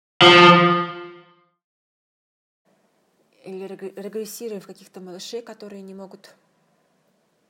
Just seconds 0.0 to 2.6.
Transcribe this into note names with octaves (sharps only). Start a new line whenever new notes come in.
F3